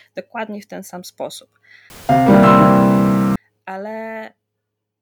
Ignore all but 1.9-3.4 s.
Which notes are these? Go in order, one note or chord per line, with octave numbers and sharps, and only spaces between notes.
C3 F5
E3 G3 A#3
C3 C6 E6
E3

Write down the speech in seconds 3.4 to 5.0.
Ale